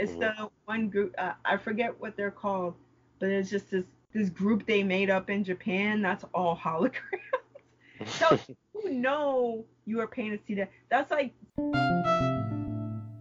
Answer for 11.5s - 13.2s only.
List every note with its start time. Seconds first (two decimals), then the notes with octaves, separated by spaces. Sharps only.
11.58 D4
11.74 C3 F5
11.90 F3
12.05 F3 E5
12.20 C3
12.36 A2
12.51 D4
12.67 A2